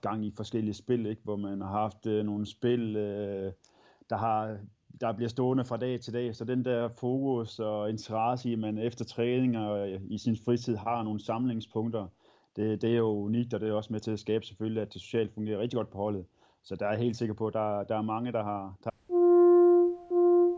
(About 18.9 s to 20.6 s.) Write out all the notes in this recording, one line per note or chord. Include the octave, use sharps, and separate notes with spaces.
F4
F4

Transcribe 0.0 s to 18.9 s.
gang i forskellige spil, ikke? hvor man har haft øh, nogle spil, øh, der har der bliver stående fra dag til dag. Så den der fokus og interesse i, at man efter træning og øh, i sin fritid har nogle samlingspunkter, det, det er jo unikt, og det er også med til at skabe selvfølgelig, at det socialt fungerer rigtig godt på holdet. Så der er jeg helt sikker på, at der, der er mange, der har, der